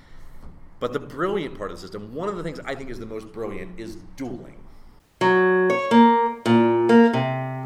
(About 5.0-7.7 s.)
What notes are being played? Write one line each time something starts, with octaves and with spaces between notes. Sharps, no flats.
F#3
C#5
A#3
A#2
A#3
C3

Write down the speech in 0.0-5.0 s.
But the brilliant part of the system, one of the things I think is the most brilliant, is dueling